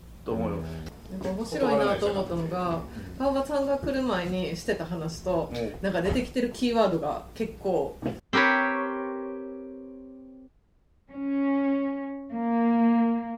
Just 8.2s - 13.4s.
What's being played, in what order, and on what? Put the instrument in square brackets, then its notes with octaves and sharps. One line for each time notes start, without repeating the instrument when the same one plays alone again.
[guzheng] C4 G4 A#4 B4 C#5
[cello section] C#4
A#3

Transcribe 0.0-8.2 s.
と思うよ、なんか面白いなと思ったのが川端さんが来る前にしてた話とうん。なんか出てきてるキーワードが結構